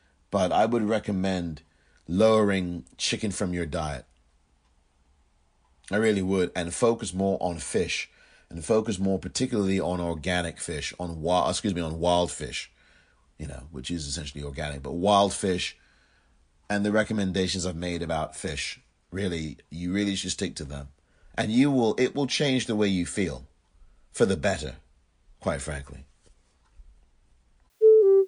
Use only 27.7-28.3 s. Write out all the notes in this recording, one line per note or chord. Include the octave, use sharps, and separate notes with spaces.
A4
G4